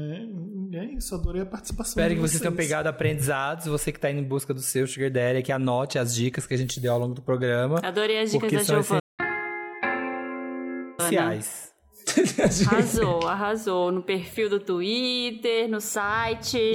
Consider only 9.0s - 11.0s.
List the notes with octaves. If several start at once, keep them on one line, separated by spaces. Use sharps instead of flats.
F4 G#4
C4 F4 A4 C5 C#5 G5